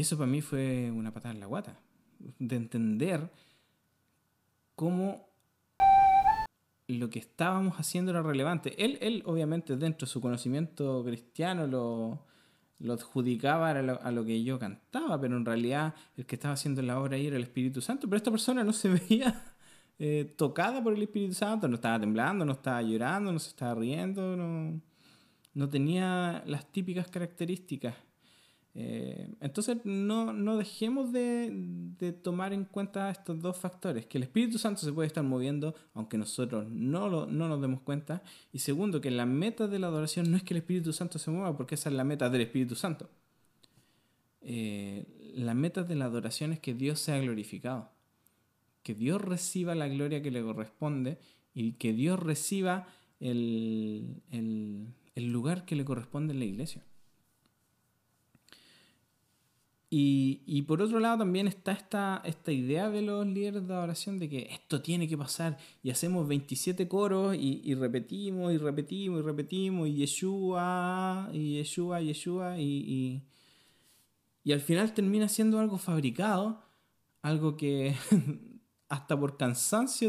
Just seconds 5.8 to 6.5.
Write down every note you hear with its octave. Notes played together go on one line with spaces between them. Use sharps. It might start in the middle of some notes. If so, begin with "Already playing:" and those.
Already playing: G5
G5
A5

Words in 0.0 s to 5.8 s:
eso para mí fue una patada en la guata, de entender cómo